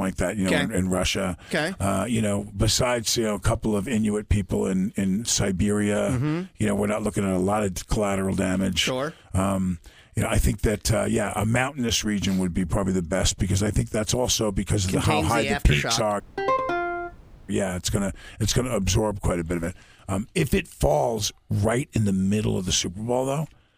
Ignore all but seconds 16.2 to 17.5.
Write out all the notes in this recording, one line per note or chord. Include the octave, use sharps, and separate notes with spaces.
G4
C5
C5
F4